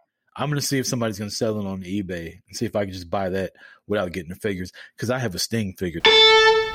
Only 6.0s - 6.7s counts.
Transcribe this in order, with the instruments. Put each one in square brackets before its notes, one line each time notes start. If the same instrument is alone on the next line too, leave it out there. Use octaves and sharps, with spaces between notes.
[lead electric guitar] A4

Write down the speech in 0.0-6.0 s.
I'm going to see if somebody's going to sell it on eBay and see if I can just buy that without getting the figures because I have a Sting figure.